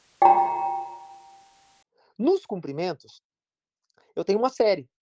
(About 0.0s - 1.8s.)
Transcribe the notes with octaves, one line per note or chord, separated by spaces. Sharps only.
G5 A#5